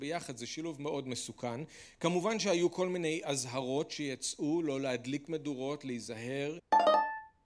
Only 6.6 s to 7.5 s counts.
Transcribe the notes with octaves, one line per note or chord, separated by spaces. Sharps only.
A5
F5
D#5
A5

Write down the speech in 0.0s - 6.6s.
ביחד זה שילוב מאוד מסוכן. כמובן שהיו כל מיני אזהרות שיצאו, לא להדליק מדורות, להיזהר